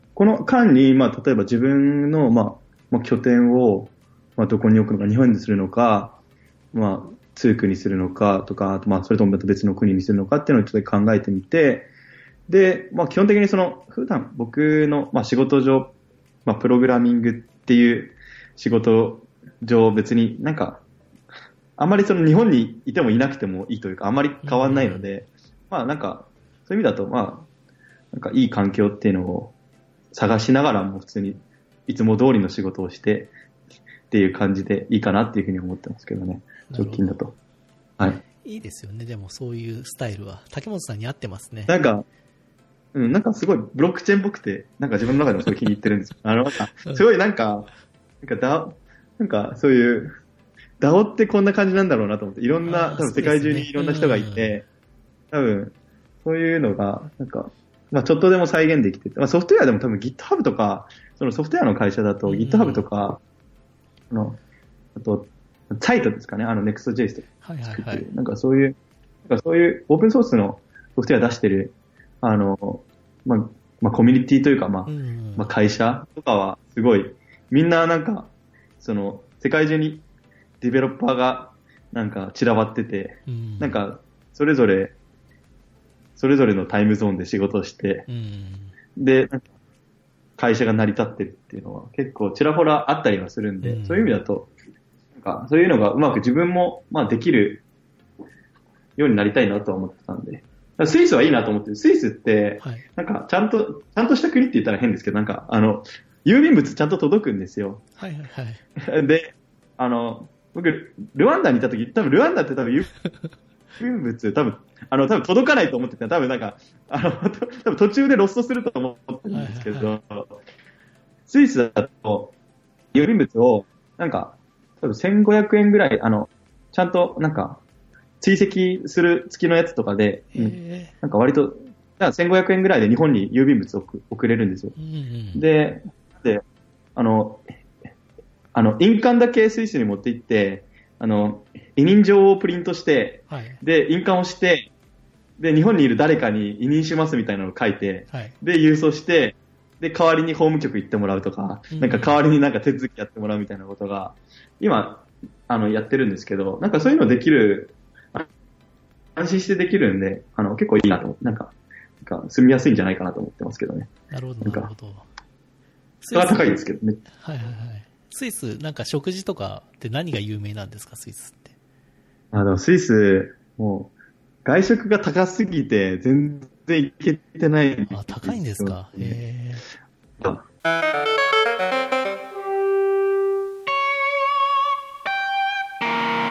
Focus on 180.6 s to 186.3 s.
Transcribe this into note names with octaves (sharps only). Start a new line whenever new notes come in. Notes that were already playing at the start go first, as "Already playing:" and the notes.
E3
D#4
D3
A4
C#5
A4
A#3
F#3
C4
C4
G3
G4
C#5
G5
E3 A#3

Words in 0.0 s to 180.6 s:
この間に、まあ、例えば自分の、まあ、まあ、拠点を、まあ、どこに置くのか、日本にするのか、まあ、ツークにするのかとか、あと、まあ、それとも別の国にするのかっていうのをちょっと考えてみて、で、まあ、基本的にその、普段僕の、まあ、仕事上、まあ、プログラミングっていう仕事上、別になんか、あんまりその日本にいてもいなくてもいいというか、あんまり変わんないので、まあなんか、そういう意味だと、まあ、なんかいい環境っていうのを探しながらも普通にいつも通りの仕事をしてっていう感じでいいかなっていうふうに思ってますけどね、直近だと。はい。いいですよね。でもそういうスタイルは。竹本さんに合ってますね。なんか、うん、なんかすごいブロックチェーンっぽくて、なんか自分の中でもすごい気に入ってるんですよ。あの、なんか、すごいなんか、なんかだ、なんかそういう、ダオってこんな感じなんだろうなと思って、いろんな、多分世界中にいろんな人がいて、多分、そういうのが、なんか、まあちょっとでも再現できてて、まあソフトウェアでも多分 GitHub とか、そのソフトウェアの会社だとうん GitHub とか、あの、あと、サイトですかね、あの Next.js とかはいはい作ってる、はい。なんかそういう、なんかそういうオープンソースのソフトウェア出してる、あの、まあ、まあコミュニティというか、まあ、うん。まあ会社とかはすごい、みんななんか、その、世界中にディベロッパーがなんか散らばってて、うんなん、か、それぞれ、それぞれのタイムゾーンで仕事をして、うん。で、会社が成り立ってるっていうのは結構ちらほらあったりはするんで、うんそういう意味だと、かそういうのがうまく自分も、まあできるようになりたいなとは思ってたんで。スイスはいいなと思ってる。スイスって、はい。なんかちゃんと、ちゃんとした国って言ったら変ですけど、なんかあの、郵便物ちゃんと届くんですよ。はいはいはい。で、あの、僕、ルワンダにいた時、多分ルワンダって多分郵郵便物、多分、あの、多分届かないと思ってて、多分なんか、あの、と 多分途中でロストすると思ってるんですけはいど、スイスだと、郵便物を、なんか、多分1500円ぐらい、あの、ちゃんと、なんか、追跡する付きのやつとかで、うんへなんか割と、だか ら1500円ぐらいで日本に郵便物を送送れるんですよ。え。うんうん。、で、で、あの、あの、印鑑だけスイスに持って行って、あの、委任状をプリントして、はい。で、印鑑をして、で、日本にいる誰かに委任しますみたいなのを書いて、はい。で、郵送して、で、代わりに法務局行ってもらうとか、うんなんか代わりになんか手続きやってもらうみたいなことが、今、あの、やってるんですけど、なんかそういうのできる、あ安心してできるんで、あの、結構いいなと思って、なんか、なんか住みやすいんじゃないかなと思ってますけどね。なるほど、なるほど。スそれは高いですけどね。はいはいはい。スイス、なんか食事とかって何が有名なんですか、スイスって？あの、スイス、もう、外食が高すぎて、全然行けてない。あ、高いんですか？へ